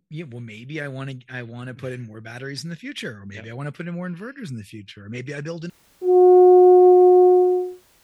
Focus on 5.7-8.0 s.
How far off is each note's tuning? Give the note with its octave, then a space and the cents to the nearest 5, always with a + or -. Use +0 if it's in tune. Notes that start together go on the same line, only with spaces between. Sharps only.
F#4 -35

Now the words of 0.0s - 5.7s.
yeah well maybe i want to i want to put in more batteries in the future or maybe Yeah. i want to put in more inverters in the future or maybe i build an